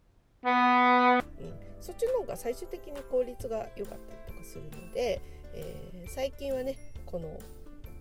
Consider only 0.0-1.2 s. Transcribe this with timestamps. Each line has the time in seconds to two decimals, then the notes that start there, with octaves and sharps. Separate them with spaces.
0.45 B3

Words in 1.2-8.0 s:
うん、そっちの方が最終的に効率が良かったりとかするので、えー、最近はねこの